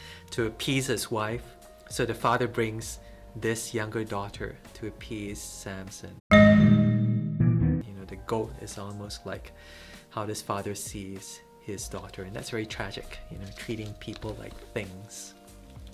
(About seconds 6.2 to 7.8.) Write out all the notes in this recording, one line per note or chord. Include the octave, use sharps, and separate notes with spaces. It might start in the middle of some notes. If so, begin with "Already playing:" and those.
G#1 F2 G#3 D#5
A#2 D#3 G3
A#2 E3
D#2 D#3 B3